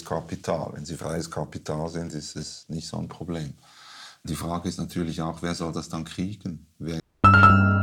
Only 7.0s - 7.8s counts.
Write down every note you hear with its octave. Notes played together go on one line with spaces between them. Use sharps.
G2 E6
F6
E6
G2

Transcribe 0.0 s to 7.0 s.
Kapital. Wenn sie freies Kapital sind, ist es nicht so ein Problem. Die Frage ist natürlich auch, wer soll das dann kriegen? Wer